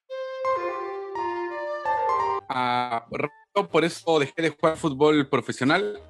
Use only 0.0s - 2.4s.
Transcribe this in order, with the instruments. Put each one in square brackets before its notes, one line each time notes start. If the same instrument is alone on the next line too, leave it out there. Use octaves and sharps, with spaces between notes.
[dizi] C5
[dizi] C5 [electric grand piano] C6
[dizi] F4
G4
[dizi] F4 [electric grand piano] A#5
[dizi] D5
[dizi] C5 [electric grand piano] A5
[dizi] A#4
[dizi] G4 [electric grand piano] C6
[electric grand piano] A#5